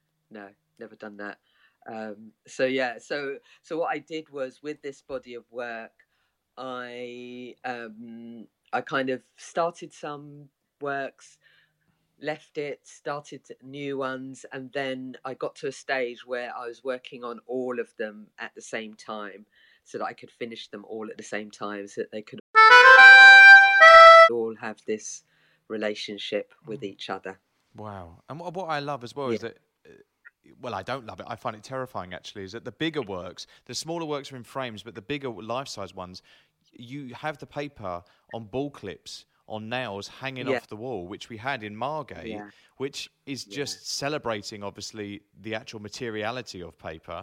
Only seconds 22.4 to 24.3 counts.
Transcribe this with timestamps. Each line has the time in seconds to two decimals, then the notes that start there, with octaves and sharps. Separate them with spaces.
22.56 A4
22.70 B4
22.84 C5
22.98 G5
23.81 E5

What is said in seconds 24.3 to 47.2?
all have this relationship with each other. Wow. And what, what I love as well is that, uh, well, I don't love it. I find it terrifying actually. Is that the bigger works, the smaller works are in frames, but the bigger life size ones, you have the paper on ball clips on nails hanging Yeah. off the wall, which we had in Margate, Yeah. which is just celebrating obviously the actual materiality of paper.